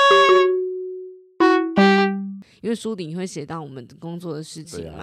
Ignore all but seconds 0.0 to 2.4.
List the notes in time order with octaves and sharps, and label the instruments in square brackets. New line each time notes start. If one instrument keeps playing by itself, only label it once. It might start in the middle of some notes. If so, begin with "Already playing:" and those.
Already playing: [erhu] C#5
[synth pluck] G4
F#4
[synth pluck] E4 [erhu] F#4
[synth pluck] G3 [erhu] G4